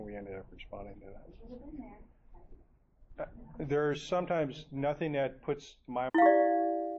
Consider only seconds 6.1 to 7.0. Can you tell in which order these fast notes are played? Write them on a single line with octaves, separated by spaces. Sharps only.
E4 F5 G4 D5